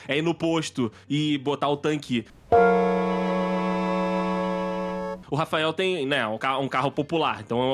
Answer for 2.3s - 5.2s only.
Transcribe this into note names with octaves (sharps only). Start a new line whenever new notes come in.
F#3 E4 A4 A#4 C#5 F5